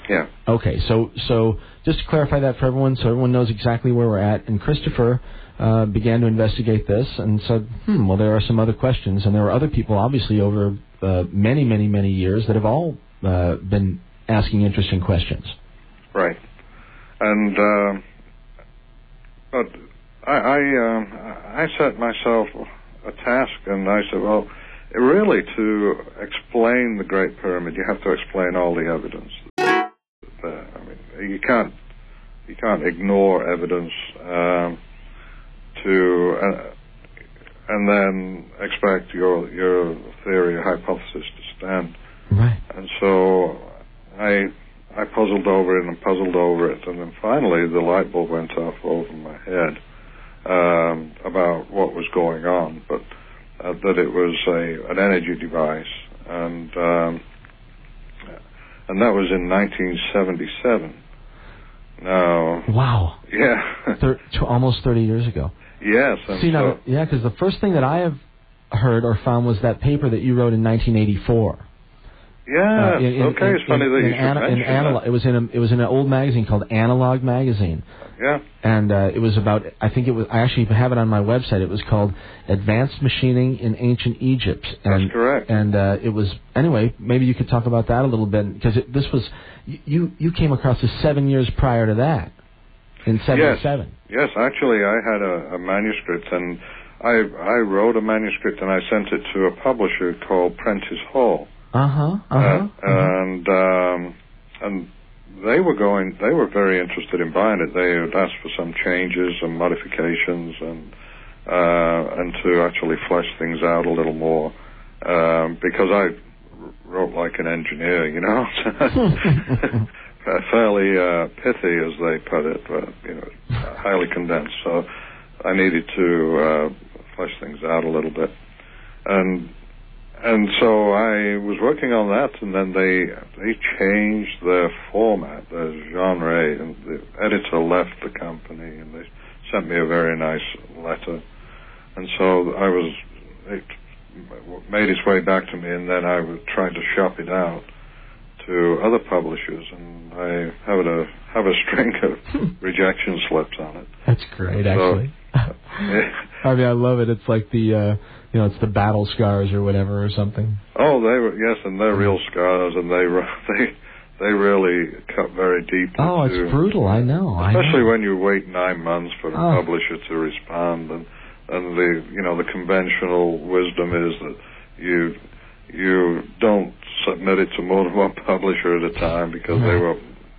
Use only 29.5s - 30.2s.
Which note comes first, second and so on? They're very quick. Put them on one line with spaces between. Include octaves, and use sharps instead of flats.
F#4 G4 A#4 A3 E4